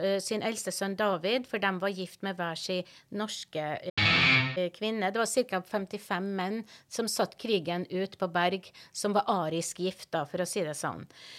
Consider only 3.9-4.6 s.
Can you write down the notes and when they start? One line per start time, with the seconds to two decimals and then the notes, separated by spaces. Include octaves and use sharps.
3.98 G#2
4.05 E3
4.12 F2
4.19 C3